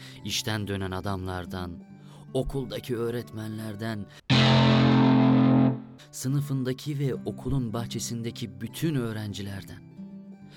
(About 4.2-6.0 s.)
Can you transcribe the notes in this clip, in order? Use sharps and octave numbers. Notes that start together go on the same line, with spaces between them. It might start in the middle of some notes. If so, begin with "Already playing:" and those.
C3 A3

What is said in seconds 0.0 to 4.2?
işten dönen adamlardan, okuldaki öğretmenlerden,